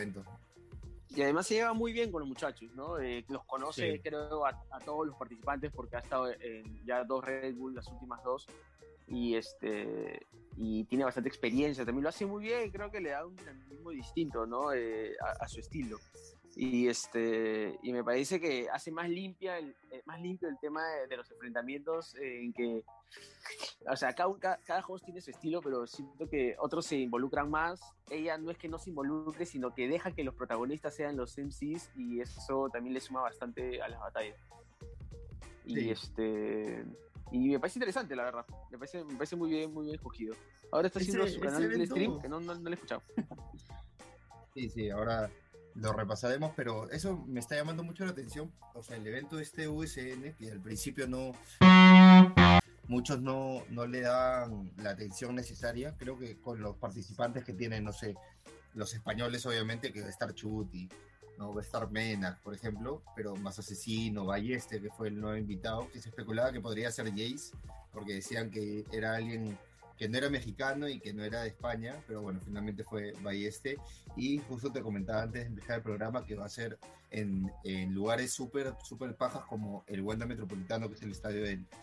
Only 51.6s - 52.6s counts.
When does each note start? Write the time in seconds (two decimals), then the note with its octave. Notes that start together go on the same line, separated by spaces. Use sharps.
51.62 F#3
52.37 F2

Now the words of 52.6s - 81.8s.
muchos no, no le dan la atención necesaria, creo que con los participantes que tienen, no sé, los españoles obviamente, que va a estar Chuti, ¿no? va a estar Mena, por ejemplo, pero más Asesino, Balleste, que fue el nuevo invitado, que se especulaba que podría ser Jace, porque decían que era alguien que no era mexicano y que no era de España, pero bueno, finalmente fue Balleste. Y justo te comentaba antes de empezar el programa que va a ser en, en lugares súper, súper pajas como el Wanda Metropolitano, que es el estadio del